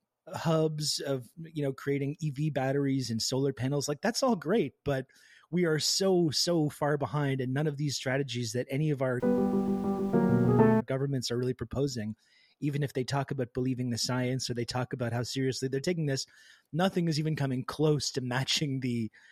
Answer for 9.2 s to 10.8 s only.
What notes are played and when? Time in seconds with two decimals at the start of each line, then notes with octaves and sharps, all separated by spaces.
9.22 G3 B3 B4
9.38 G3
9.53 G3
9.68 G3
9.84 G3
9.99 G3
10.13 F#3 A#3 A#4
10.29 B2
10.44 B2 G#4
10.59 A3 A4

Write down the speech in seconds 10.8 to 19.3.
governments are really proposing. Even if they talk about believing the science or they talk about how seriously they're taking this, nothing is even coming close to matching the